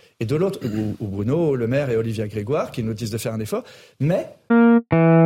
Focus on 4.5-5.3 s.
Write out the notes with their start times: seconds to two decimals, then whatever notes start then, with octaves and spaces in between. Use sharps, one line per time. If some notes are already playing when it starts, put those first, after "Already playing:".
Already playing: A#3
4.92 E3